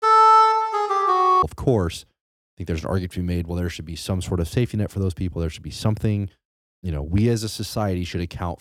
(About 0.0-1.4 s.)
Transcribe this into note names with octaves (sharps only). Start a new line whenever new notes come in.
A4
G#4
G4
F#4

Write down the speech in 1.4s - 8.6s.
of course, I think there's an argument to be made. Well, there should be some sort of safety net for those people. There should be something, you know, we as a society should account